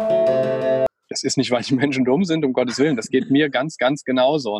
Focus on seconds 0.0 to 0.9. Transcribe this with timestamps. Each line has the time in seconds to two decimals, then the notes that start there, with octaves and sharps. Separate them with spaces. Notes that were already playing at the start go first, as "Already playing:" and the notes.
Already playing: A3
0.10 F#3
0.27 C3
0.43 A3
0.61 C3